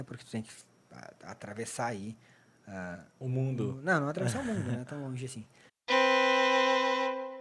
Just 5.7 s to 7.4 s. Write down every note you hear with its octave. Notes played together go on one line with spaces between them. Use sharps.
C4 B4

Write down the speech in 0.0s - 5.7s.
Porque tu tem que atravessar aí. ah, O mundo. Não, não atravessar o mundo, não é tão longe assim.